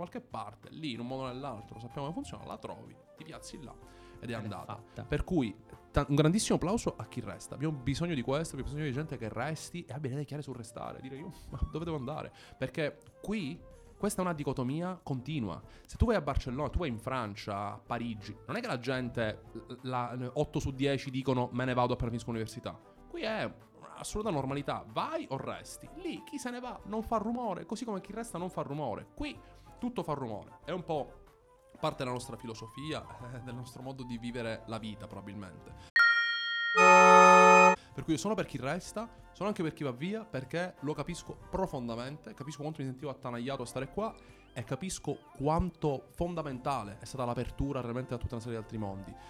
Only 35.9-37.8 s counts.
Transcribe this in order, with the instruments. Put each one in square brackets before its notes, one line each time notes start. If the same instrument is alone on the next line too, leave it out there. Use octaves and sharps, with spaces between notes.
[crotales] F6 A#6
[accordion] F#3 A4 [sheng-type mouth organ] D#6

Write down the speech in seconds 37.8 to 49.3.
Per cui io sono per chi resta, sono anche per chi va via perché lo capisco profondamente, capisco quanto mi sentivo attanagliato a stare qua e capisco quanto fondamentale è stata l'apertura realmente a tutta una serie di altri mondi.